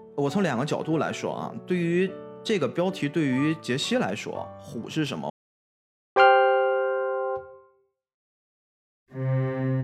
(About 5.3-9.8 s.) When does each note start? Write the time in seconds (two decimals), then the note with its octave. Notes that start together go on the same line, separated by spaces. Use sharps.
6.16 G4 C5 G5 C6 F6
9.12 C3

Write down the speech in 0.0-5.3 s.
我从两个角度来说啊，对于这个标题，对于杰西来说，虎是什么？